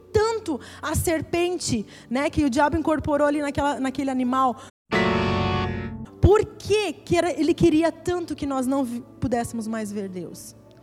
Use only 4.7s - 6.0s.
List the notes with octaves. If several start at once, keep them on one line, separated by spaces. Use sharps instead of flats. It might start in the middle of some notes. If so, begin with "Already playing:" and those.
F#1 C2 A#2 F#3 A3 D4 F#4 B6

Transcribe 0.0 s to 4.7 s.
tanto a serpente, né, que o diabo incorporou ali naquela, naquele animal?